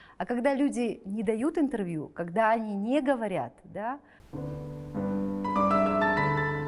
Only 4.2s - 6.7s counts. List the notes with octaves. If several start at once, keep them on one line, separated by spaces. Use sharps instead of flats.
D2 D3 B3 D4
G2 G3 B3 D4
B5
G2 G3 D4 D5 D6
E5 E6
E5 E6
A5 A6
D2 D3 A3 B5 B6
A5 A6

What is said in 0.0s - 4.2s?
А когда люди не дают интервью, когда они не говорят, да,